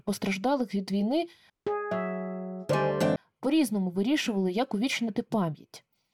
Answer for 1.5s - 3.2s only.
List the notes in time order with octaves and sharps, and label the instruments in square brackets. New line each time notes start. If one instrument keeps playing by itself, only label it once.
[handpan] G#4
[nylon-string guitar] F#3 [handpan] E5
[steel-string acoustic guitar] D2 G3 [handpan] D3 C5 D5 [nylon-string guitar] D#3 G#5
[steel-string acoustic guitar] F#2 F3 G5 [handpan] E3 [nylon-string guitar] G#3 C4 D4